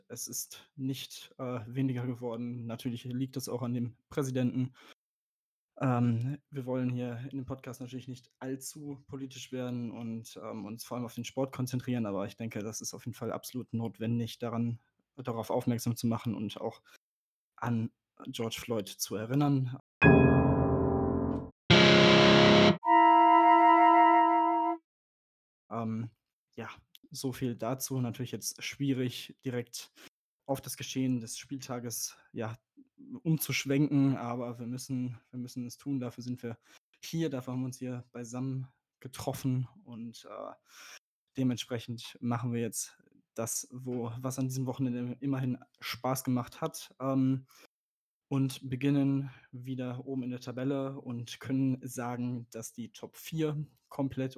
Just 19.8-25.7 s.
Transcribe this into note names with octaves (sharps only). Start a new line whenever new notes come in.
F1 D#2 C#3 G#6 D#7
F3 G#3
E4 F5 A#5 B5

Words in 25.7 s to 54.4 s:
Ähm, ja, so viel dazu. Natürlich jetzt schwierig, direkt auf das Geschehen des Spieltages ja, umzuschwenken, aber wir müssen, wir müssen es tun. Dafür sind wir hier, dafür haben wir uns hier beisammen getroffen und äh, dementsprechend machen wir jetzt das, wo, was an diesem Wochenende immerhin Spaß gemacht hat. Ähm, und beginnen wieder oben in der Tabelle und können sagen, dass die Top 4 komplett